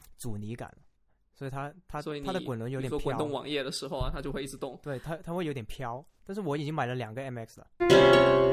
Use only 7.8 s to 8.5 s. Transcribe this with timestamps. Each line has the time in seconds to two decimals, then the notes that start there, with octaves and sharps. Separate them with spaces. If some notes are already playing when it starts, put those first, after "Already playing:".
Already playing: F4
7.90 C3 G3 C#4 G4
8.13 C#5